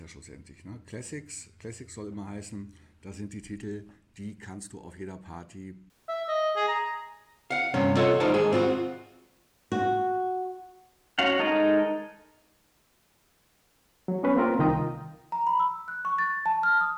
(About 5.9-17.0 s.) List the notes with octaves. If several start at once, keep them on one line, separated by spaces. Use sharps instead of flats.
E5
D#5
G#4
A#5
F5 F#5
G2 C3 C#4
F4 A4 C#5 D#5 F#5
D2 G3 D#4 A#4 C5 A5
D#2 G#2 G#4
C4 F4 F#4
F#4
C#4 F#4 F5 F#5
G#3 D#4 A4 A#4 D#5
F#3
B3 C#4 B4
A#3 C4 F4 A#4
C2 D#3 F4 G5 A#5 D#6
A#5
B5
E6
F#6
C#6
A6
A5
F6
D#6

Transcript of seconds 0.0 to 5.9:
ja schlussendlich. Ne? Classics, Classics soll immer heißen, das sind die Titel, die kannst du auf jeder Party